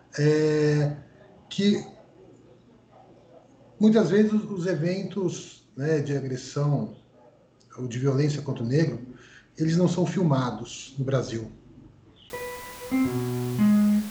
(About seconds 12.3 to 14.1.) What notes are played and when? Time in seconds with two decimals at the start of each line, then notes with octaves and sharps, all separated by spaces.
12.33 B4
12.92 C4
13.05 B2
13.59 G#3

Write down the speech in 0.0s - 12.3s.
é, que muitas vezes os eventos né, de agressão ou de violência contra o negro, eles não são filmados no Brasil.